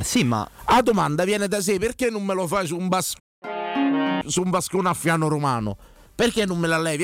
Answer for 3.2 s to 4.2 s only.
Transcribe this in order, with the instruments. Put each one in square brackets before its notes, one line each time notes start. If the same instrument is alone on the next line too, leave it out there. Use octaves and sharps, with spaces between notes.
[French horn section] F3 G#3 [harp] F4
[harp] C#4
[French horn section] D#3
[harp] F#3